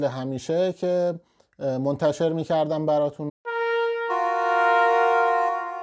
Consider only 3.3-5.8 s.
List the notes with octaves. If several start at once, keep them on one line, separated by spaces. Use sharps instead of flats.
A#4
F4 F#4 A#4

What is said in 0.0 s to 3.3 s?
همیشه که منتشر می‌کردم براتون